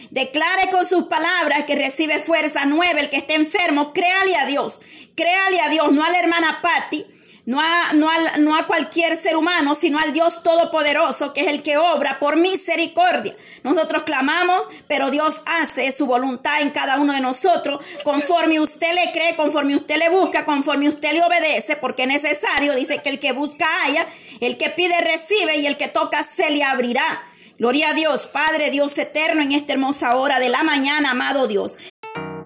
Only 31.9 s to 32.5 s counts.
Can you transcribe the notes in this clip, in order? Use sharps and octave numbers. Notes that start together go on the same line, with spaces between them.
A4
F#2 D#3 A#4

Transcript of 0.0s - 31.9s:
declare con sus palabras que recibe fuerza nueva. El que esté enfermo, créale a Dios, créale a Dios, no a la hermana Patty no a, no, no a cualquier ser humano, sino al Dios Todopoderoso, que es el que obra por misericordia. Nosotros clamamos, pero Dios hace su voluntad en cada uno de nosotros, conforme usted le cree, conforme usted le busca, conforme usted le obedece, porque es necesario, dice que el que busca haya, el que pide recibe y el que toca se le abrirá. Gloria a Dios, Padre Dios eterno, en esta hermosa hora de la mañana, amado Dios.